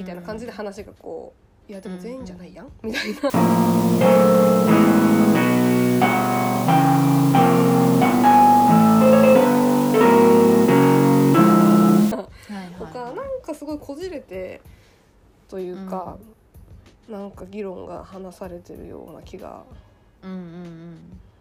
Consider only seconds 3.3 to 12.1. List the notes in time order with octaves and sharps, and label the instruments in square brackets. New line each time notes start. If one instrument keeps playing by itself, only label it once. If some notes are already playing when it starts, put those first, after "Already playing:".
[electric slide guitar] A2 F3 A#3
A#2 F#3 A3 C5
A2 E3 G#3 B3
B2 F#3 B3
B2 G3 F#5
C#3 E3 G5
C3 F3 A#3 G5
A#2 G3 B3 F#5
G#5
A2 E3 A3
C5
C#5
C5
D3 G3 B3 B4
A4
A2 F#3 B3 A#4
C#3 F#3 A#3
D3 F3 G#3 E4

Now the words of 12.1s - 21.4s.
はいはいとかなんかすごいこじれてというか、なんか議論が話されてるような気がうんうん